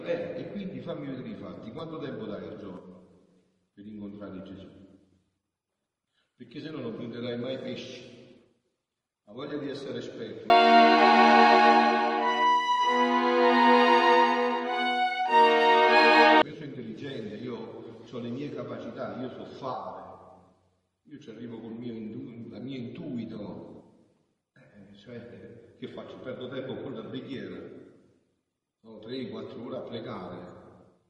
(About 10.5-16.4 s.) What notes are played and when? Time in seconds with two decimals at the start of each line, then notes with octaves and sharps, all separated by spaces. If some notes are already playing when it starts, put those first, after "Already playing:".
Already playing: A#3 D#4 F#4 F5
10.96 G#5
12.20 B5
12.81 B3 F4 G#4
13.43 A#5
14.67 F#5
15.28 A#3 D#4 F#4 A#5
15.59 A#5
15.90 G#5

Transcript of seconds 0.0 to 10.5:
Eh, e quindi fammi vedere i fatti. Quanto tempo dai al giorno per incontrare Gesù? Perché se no non prenderai mai pesci. Ha voglia di essere esperto.